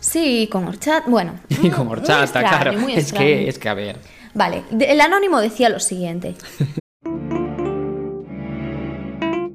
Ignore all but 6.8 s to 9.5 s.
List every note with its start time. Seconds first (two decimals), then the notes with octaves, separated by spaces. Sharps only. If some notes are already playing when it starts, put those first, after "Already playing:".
7.05 D2 D3 F3 A#3 E4
7.31 E4
7.35 F4
7.59 F4
7.65 G4
8.25 D2 C#3 E3 G3 C#4
9.22 E4
9.33 F4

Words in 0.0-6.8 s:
Sí, con horchata, bueno. Y con horchata, extraño, claro. Es que, es que, a ver. Vale, el anónimo decía lo siguiente.